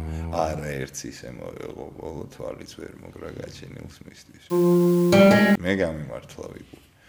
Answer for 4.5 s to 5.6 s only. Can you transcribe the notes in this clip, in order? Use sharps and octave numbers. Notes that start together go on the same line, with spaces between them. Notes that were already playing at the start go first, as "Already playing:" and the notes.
Already playing: F3
G3
G#3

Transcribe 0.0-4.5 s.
არა ერთს ისე მოეღო, ბოლო თვალიც ვერ მოგრა გაჩენილს მისთვის.